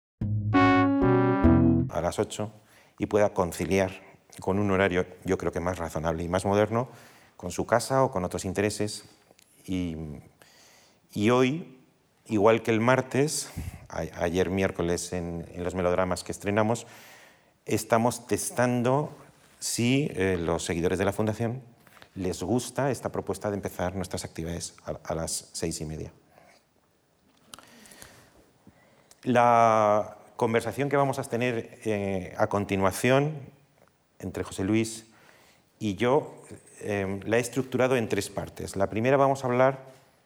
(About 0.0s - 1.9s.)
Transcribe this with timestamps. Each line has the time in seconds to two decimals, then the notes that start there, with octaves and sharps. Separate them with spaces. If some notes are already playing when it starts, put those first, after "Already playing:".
0.21 A1 G#2
0.54 C#4 F#4
1.02 B2 G3 F#4
1.44 F2 C3 B3 E4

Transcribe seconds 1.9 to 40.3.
a las ocho y pueda conciliar con un horario, yo creo que más razonable y más moderno, con su casa o con otros intereses. Y, y hoy, igual que el martes, ayer miércoles en, los melodramas que estrenamos, estamos testando si eh, los seguidores de la Fundación les gusta esta propuesta de empezar nuestras actividades a, las seis y media. La conversación que vamos a tener eh, a continuación entre José Luis y yo eh, la he estructurado en tres partes. La primera vamos a hablar